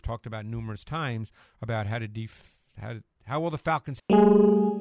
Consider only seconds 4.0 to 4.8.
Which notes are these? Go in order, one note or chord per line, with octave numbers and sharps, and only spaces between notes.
G3 A3 G#4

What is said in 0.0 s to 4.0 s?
talked about numerous times about how to def- how how will the Falcons